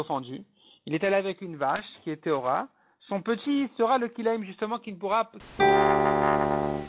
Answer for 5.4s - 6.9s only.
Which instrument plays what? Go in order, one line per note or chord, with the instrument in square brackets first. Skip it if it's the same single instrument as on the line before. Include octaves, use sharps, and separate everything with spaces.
[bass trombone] D2 [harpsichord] G4